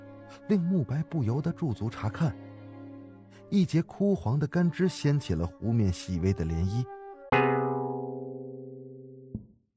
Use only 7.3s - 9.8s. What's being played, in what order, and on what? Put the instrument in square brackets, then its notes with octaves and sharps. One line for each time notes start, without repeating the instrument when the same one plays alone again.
[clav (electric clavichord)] C3 B3 G#4